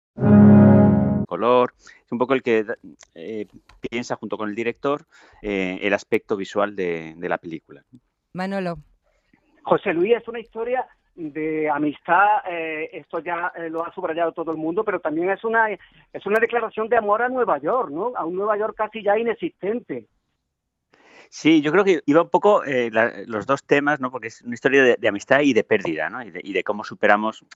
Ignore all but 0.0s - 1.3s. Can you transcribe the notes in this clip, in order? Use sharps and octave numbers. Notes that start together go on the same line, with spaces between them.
E2 G#2 C#3 F#3 G#3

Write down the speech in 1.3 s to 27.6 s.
color. Es un poco el que eh, piensa junto con el director el aspecto visual de, la película. Manolo. José Luis, es una historia de amistad, esto ya lo ha subrayado todo el mundo, pero también es una es una declaración de amor a Nueva York, ¿no? A un Nueva York casi ya inexistente. Sí, yo creo que iba un poco eh, los dos temas, ¿no? Porque es una historia de, amistad y de pérdida, ¿no? Y de, cómo superamos